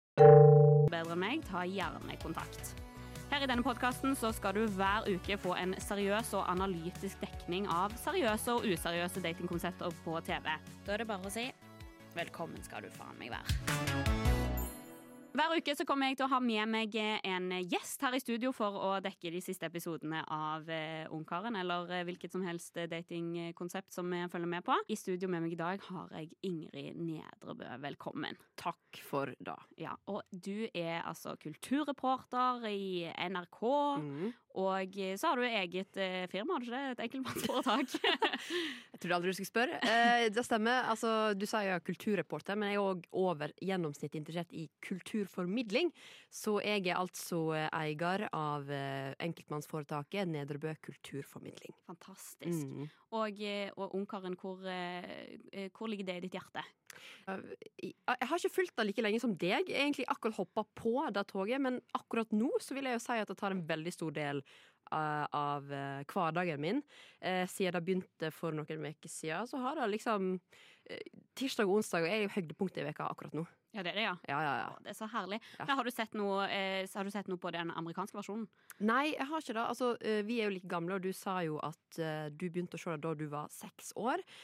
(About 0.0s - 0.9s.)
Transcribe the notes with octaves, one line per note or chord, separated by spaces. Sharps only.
D3 A4 A#4 D5 G5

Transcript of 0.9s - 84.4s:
bedre enn meg, ta gjerne kontakt. Her i denne podkasten skal du hver uke få en seriøs og analytisk dekning av seriøse og useriøse datingkonsepter på TV. Da er det bare å si velkommen skal du faen meg være. Hver uke så kommer jeg til å ha med meg en gjest her i studio for å dekke de siste episodene av Ungkaren, eller hvilket som helst datingkonsept som jeg følger med på. I studio med meg i dag har jeg Ingrid Nedrebø. Velkommen. Takk for det. Ja, og du er altså kulturreporter i NRK, mm. Og så har du eget firma, har du ikke det? Et enkeltmannsforetak? jeg trodde aldri du skulle spørre. Eh, det stemmer. Altså, du sa jeg er kulturreporter, men jeg er òg over gjennomsnittet interessert i kulturformidling. Så jeg er altså eier av enkeltmannsforetaket Nedrebø kulturformidling. Fantastisk. Mm. Og, og Ungkaren, hvor, hvor, ligger det i ditt hjerte? Jeg har ikke fulgt det like lenge som deg. Jeg egentlig akkurat hoppa på det toget, men akkurat nå så vil jeg jo si at det tar en veldig stor del av hverdagen min. Siden det begynte for noen uker siden, så har det liksom Tirsdag og onsdag er jo høydepunktet i veka akkurat nå. Ja, det er det, ja. ja, ja, ja. det er så herlig. Har, du sett noe, eh, har du sett noe på den amerikanske versjonen? Nei, jeg har ikke det. Altså, eh, vi er jo like gamle, og du sa jo at eh, du begynte å se det da du var seks år.